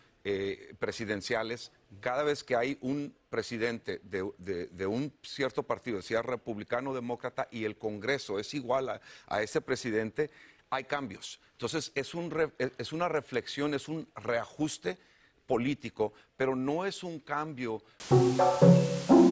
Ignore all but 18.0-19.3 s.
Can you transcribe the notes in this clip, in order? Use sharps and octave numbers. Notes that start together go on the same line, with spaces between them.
C3 C4 F#4
C5 C#5 F#5 A5 D6 E6
C#3 F3 B4 C#5
E7
F#3 A#3 C4 C#4 E4 F4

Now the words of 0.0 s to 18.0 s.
eh, presidenciales. Cada vez que hay un presidente de, de- un cierto partido, sea republicano o demócrata, y el Congreso es igual a, a ese presidente, hay cambios. Entonces, es, un re- es una reflexión, es un reajuste político, pero no es un cambio